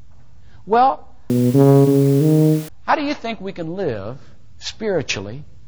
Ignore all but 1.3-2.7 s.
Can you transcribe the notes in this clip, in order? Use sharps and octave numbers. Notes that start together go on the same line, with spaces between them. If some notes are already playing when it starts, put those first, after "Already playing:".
Already playing: B2
C#3
C#3
D#3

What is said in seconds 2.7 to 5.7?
how do you think we can live spiritually